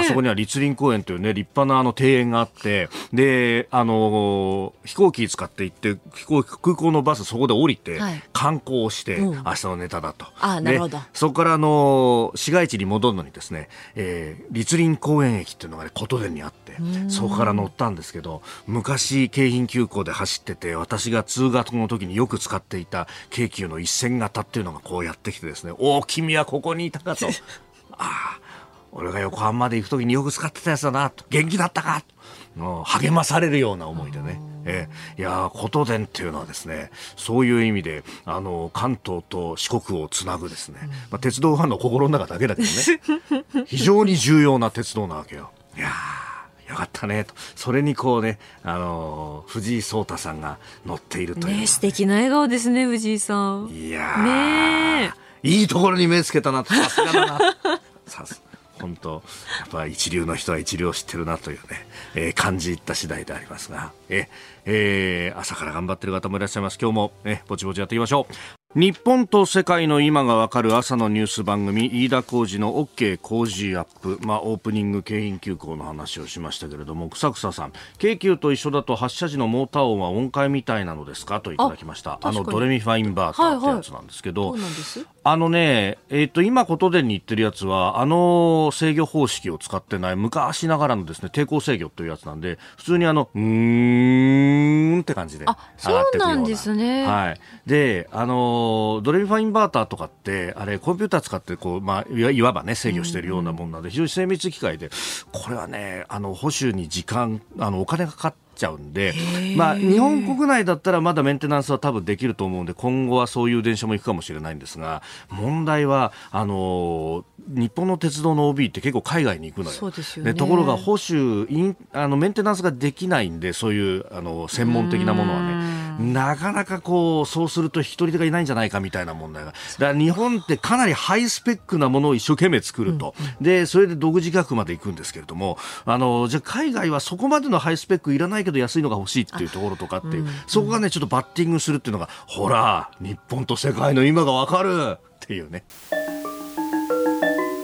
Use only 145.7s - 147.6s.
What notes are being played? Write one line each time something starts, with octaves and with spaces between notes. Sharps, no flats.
D4 D#5
D4
G#4
D4
D#4
D#4
B4
D#4
D4 D#5
F#4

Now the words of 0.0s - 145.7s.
あそこには立林公園というね立派なあの庭園があって。であの飛行機使って行って飛行空港のバスそこで降りて、はい、観光をして、うん、明日のネタだと。あなるほど。そこからあの市街地に戻るのにですね、えー、立林公園駅っていうのがね琴電にあってそこから乗ったんですけど昔京浜急行で走ってて私が通学の時によく使っていた京急の一線型っていうのがこうやってきてですねおお君はここにいたかと。ああ俺が横浜まで行く時によく使ってたやつだな元気だったか励まされるような思いでね。えー、いや琴電っていうのはですねそういう意味であの関東と四国をつなぐですね、まあ、鉄道ファンの心の中だけだけどね。非常に重要な鉄道なわけよ。いやよかったねと。それにこうね、あのー、藤井聡太さんが乗っているという。ね素敵な笑顔ですね、藤井さん。いやねいいところに目つけたなと、さすがだな。さす本当、やっぱ一流の人は一流を知ってるなというね、えー、感じた次第でありますが、え、えー、朝から頑張ってる方もいらっしゃいます。今日も、ね、ぼちぼちやっていきましょう。日本と世界の今がわかる朝のニュース番組飯田浩二の OK 工事アップ、まあ、オープニング京浜急行の話をしましたけれども草草さん京急と一緒だと発車時のモーター音は音階みたいなのですかといただきました。あのドレミファインバーターってやつなんですけど、はいはい、あのね、えっ、ー、と今琴電に言ってるやつはあの制御方式を使ってない昔ながらのですね抵抗制御というやつなんで普通にあのうーんって感じで上がってくるような。そうなんですねはい。であのドレミファインバーターとかって、あれ、コンピューター使って、こう、まあ、いわばね、制御しているようなものなので、非常に精密機械で、これはね、あの、保守に時間、あの、お金がかかって、ちゃうんで、まあ、日本国内だったらまだメンテナンスは多分できると思うんで今後はそういう電車も行くかもしれないんですが問題はあの日本の鉄道の OB って結構海外に行くのよ。でね、ところが保守インあのメンテナンスができないんでそういうあの専門的なものはねなかなかこう、そうすると一人手がいないんじゃないかみたいな問題が。だから日本ってかなりハイスペックなものを一生懸命作ると。うん、で、それで独自額まで行くんですけれども、あの、じゃあ海外はそこまでのハイスペックいらないけど安いのが欲しいっていうところとかっていう、そこがね、ちょっとバッティングするっていうのが、ほら、日本と世界の今がわかるっていうね。